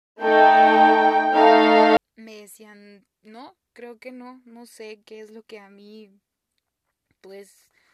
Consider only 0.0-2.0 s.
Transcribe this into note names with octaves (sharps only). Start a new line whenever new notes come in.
A3 D#4 A4 G5
A3 D#4 A4 F5